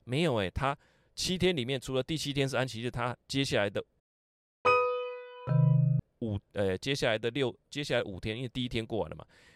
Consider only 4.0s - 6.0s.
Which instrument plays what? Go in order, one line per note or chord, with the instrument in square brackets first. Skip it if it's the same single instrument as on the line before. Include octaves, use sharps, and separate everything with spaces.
[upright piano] B4 D#6 D#7
[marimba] C3 D#3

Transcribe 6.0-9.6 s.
五呃接下来的六接下来五天，因为第一天过完了嘛。